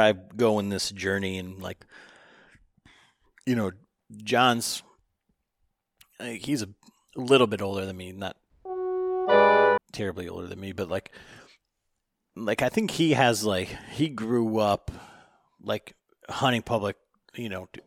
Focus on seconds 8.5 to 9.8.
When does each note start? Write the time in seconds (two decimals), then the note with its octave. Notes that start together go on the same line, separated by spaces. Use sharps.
8.66 F#4
9.28 G2 G#3 B4 D5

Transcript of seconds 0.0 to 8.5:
I go in this journey, and like, you know, John's, he's a little bit older than me, not